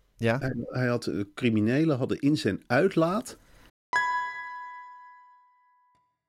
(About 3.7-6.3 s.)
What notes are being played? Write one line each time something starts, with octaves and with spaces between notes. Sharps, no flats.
B5 G#6